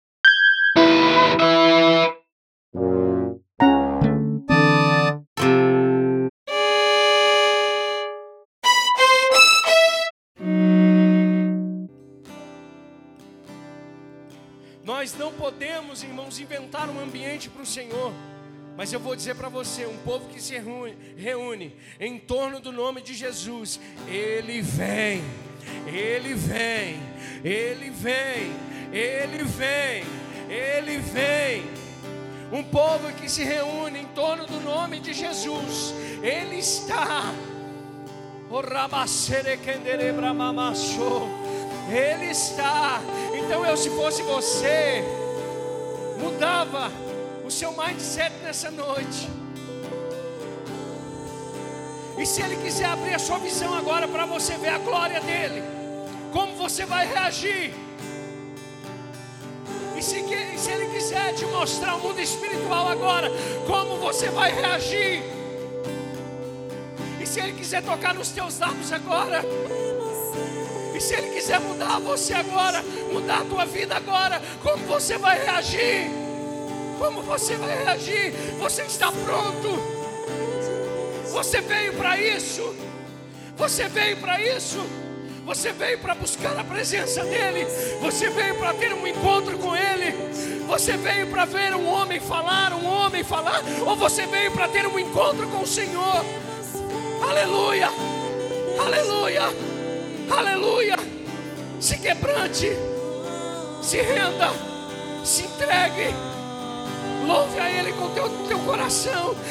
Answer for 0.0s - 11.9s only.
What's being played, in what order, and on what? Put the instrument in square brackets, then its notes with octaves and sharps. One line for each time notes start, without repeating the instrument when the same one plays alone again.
[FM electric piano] G6 G#6
[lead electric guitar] D#2 B4 [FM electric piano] E4
[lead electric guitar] B4 E5
[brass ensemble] F#2 A#2
[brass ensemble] C#2 [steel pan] C#4 F#5 A#5
[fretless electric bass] D3 A3
[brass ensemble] D3 [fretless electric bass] E3 C4 [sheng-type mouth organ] D5 A5 D#6
[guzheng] C3 F3 A4
[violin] G#4 D5
[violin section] B5
C5
E6
E5
[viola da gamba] F#3 D#4